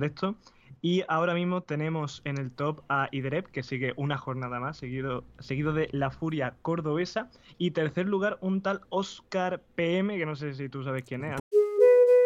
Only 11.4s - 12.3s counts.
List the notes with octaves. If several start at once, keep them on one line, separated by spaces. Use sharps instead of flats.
G#4
B4
B4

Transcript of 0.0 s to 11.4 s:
esto. Y ahora mismo tenemos en el top a Iderep, que sigue una jornada más, seguido, seguido de La Furia Cordobesa. Y tercer lugar, un tal Oscar PM, que no sé si tú sabes quién es.